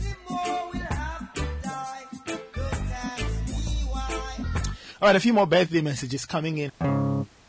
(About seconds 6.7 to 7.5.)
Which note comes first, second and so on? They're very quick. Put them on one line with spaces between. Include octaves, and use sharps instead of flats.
E2 C#3 G#2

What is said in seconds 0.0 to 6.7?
All right, a few more birthday messages coming in.